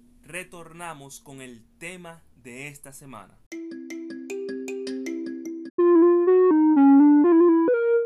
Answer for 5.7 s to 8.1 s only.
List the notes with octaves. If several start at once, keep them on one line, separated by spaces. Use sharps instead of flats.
F4
E4
F4
F#4
D#4
C#4
D4
F4
E4
F4
E4
B4
A#4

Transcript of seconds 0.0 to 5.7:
retornamos con el tema de esta semana.